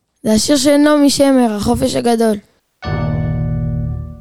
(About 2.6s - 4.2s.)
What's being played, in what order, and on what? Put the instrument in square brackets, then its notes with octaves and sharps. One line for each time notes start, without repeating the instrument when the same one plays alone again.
[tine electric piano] G1 D#2 A#2 D5 F#5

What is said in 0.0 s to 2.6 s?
זה השיר של נעמי שמר, החופש הגדול.